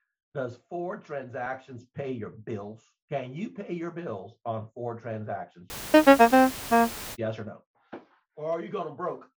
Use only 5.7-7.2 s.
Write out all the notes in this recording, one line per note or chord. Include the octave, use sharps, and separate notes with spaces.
D#4
C#4
A#3
C4
A#3